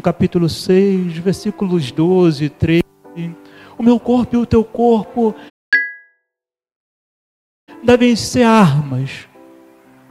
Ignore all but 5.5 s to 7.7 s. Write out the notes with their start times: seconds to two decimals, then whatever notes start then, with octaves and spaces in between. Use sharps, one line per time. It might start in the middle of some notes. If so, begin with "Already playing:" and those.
5.73 G#6 B6